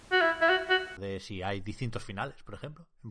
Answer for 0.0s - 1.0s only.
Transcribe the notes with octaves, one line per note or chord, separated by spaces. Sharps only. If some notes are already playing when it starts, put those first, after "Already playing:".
F#4
E4
E4
F#4
F#4